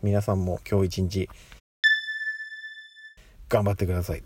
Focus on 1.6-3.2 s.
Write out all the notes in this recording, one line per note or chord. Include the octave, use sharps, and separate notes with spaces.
A6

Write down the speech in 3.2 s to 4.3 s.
頑張ってください。